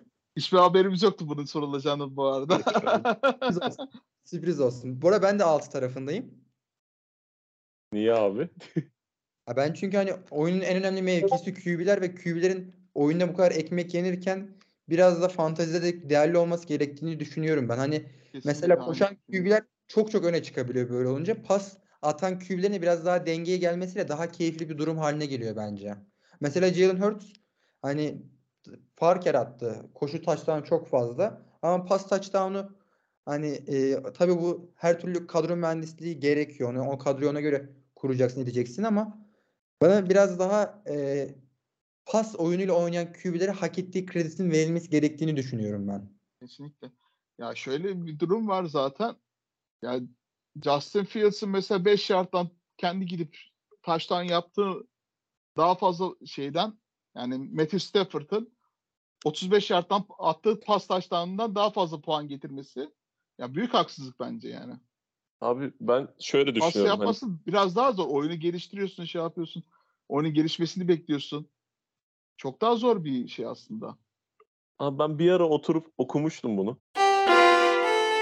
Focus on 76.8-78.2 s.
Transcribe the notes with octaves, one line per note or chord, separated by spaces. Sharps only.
G4
F4 G4 B4
A4